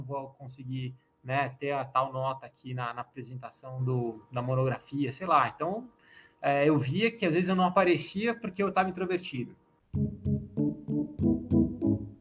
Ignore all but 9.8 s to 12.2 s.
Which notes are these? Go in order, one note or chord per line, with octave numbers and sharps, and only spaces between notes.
F#2 C#3 G#3
F#2 C#3 G#3
D3 A3 D4
D3 A3 D4
F#2 D3 G#3 B3 E4
F#2 D3 G#3 B3 E4
G#2 G#3 C#4 E4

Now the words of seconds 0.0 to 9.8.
vou conseguir né, ter a tal nota aqui na, na apresentação do, da monografia, sei lá. Então é, eu via que às vezes eu não aparecia porque eu estava introvertido.